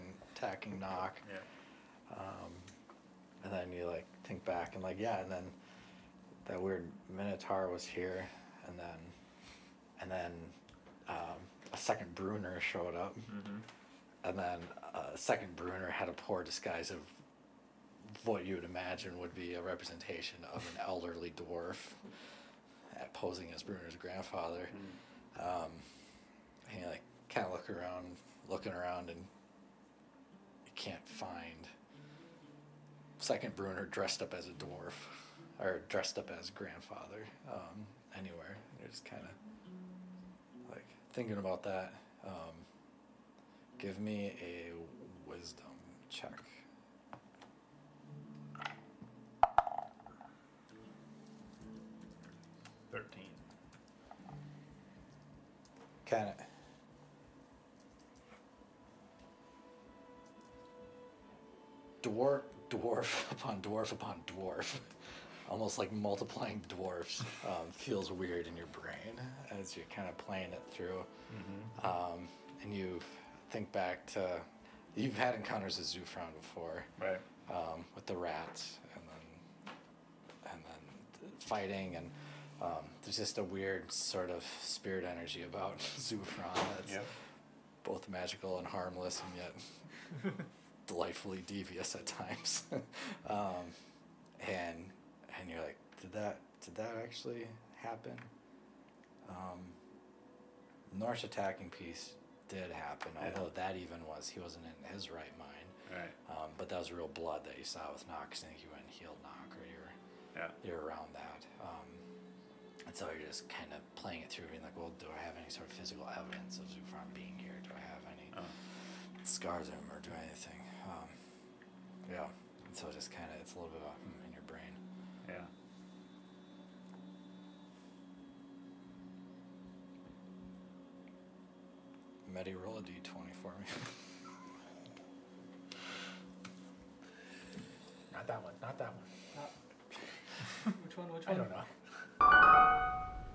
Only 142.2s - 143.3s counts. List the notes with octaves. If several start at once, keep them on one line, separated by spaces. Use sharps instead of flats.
D6
F#6
D#6
F#5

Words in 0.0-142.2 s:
and attacking knock. Yeah. Um, and then you like think back and like yeah, and then that weird Minotaur was here, and then and then um, a second Bruner showed up, Mm-hmm. and then a second Bruner had a poor disguise of what you would imagine would be a representation of an elderly dwarf uh, posing as Bruner's grandfather. Um, and you like kind of look around, looking around, and you can't find second Bruner dressed up as a dwarf or dressed up as grandfather um, anywhere. You're just kind of like thinking about that. Um, give me a wisdom check. Thirteen. Kind of. Dwarf, dwarf upon dwarf upon dwarf, almost like multiplying dwarfs, um, feels weird in your brain as you're kind of playing it through. Um, and you think back to you've had encounters with Zufron before Right. um, with the rats and then and then fighting and um, there's just a weird sort of spirit energy about Zufron that's Yep. both magical and harmless and yet delightfully devious at times. um, and and you're like, did that did that actually happen? Um, Norse attacking piece did happen, Yeah. although that even was he wasn't in his right mind. Right. Um, but that was real blood that you saw with Knock. 'cause I think you went and healed Knock, or you're Yeah. you're around that. Um, and so you're just kind of playing it through, being like, well, do I have any sort of physical evidence of Zufran being here? Do I have any Oh. scars on him or do anything? Um, yeah. And so just kind of, it's a little bit of a hmm in your brain. Yeah. Medi, roll a d20 for me. Not that one. Not that one. Which one? Which one? I one? don't know.